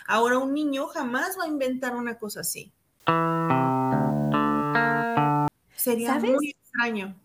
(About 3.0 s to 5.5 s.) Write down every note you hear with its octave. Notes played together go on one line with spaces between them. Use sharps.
E3
C3
D2
D3
A#3
D3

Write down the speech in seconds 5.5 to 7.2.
Sería muy extraño.